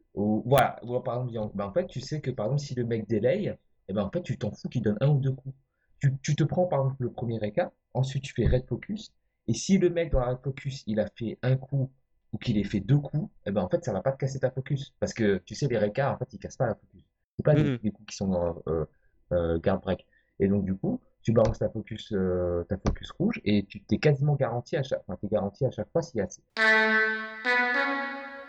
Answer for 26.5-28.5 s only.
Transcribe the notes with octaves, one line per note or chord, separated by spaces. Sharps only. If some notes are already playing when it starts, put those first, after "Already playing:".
A3
B3
C#4